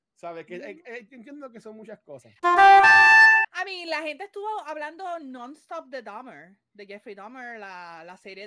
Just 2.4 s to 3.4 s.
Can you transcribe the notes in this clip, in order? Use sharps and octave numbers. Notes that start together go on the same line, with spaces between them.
F4
G4
A5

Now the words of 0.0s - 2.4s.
¿Sabes? Que eh, eh, entiendo que son muchas cosas.